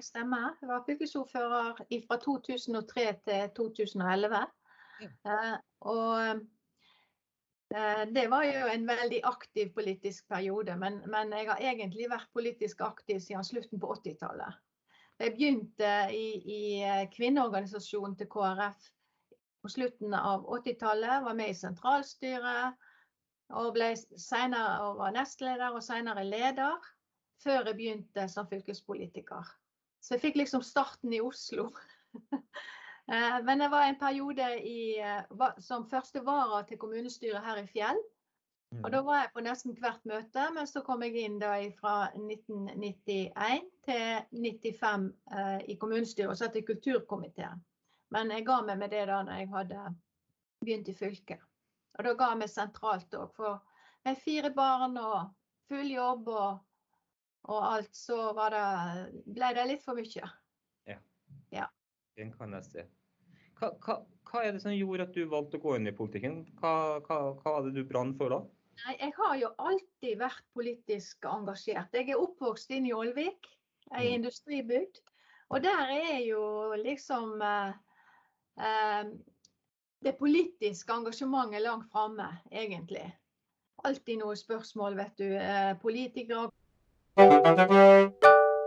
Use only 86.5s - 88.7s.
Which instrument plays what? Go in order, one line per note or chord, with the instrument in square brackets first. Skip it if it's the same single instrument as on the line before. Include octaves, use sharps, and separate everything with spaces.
[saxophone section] G3 [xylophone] G4 B4 F#5
[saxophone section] D3
E3
F#3
G3
[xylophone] A4 D5 G5 D6 F#6